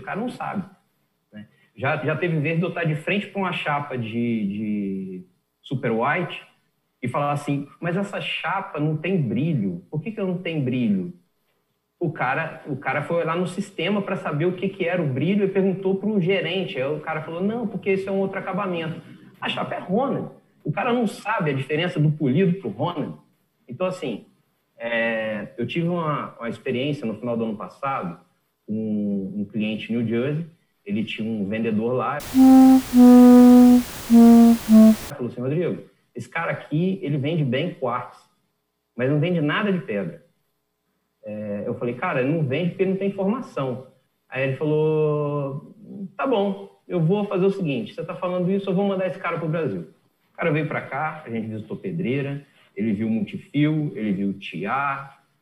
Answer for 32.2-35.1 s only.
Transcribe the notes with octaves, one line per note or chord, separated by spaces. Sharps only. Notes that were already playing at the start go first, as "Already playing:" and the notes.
C4
B3
A#3
A3